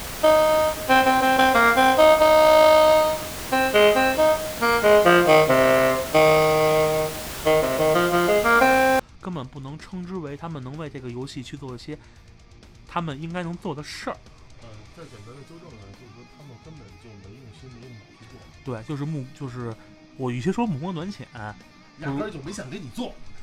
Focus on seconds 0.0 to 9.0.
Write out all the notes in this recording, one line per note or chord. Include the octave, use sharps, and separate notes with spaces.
D#4
C4
C4
C4
C4
A#3
C4
D#4
D#4
C4
G#3
C4
D#4
A#3
G#3
F3
D#3
C3
D#3
D#3
C3
D#3
F3
F3
G#3
A#3
C4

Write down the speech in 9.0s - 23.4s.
根本不能称之为他们能为这个游戏去做一些他们应该能做的事儿。嗯，再简单的纠正呢，就是说他们根本就没用心，没用脑去做，对，就是目，就是我与其说目光短浅，压根儿就没想给你做。